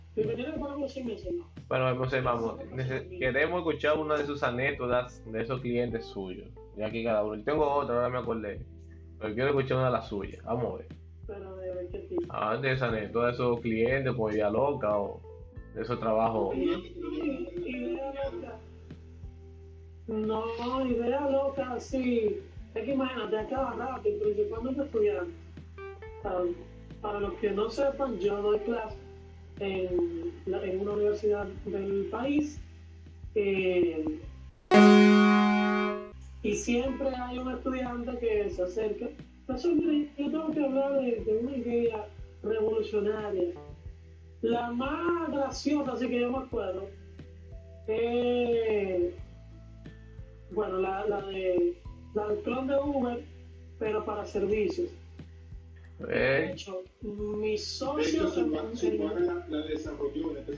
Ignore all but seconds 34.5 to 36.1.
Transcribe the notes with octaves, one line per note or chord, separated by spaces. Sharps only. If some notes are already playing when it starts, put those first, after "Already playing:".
G#3 F#4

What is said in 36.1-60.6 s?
y siempre hay un estudiante que se acerca. Profesor, mire, yo tengo que hablar de, de una idea revolucionaria. La más graciosa, así que yo me acuerdo, eh, bueno, la, la de la del clon de Uber, pero para servicios. De Eh, hecho, mi De socio hecho, pa- su en- padre la desarrolló en este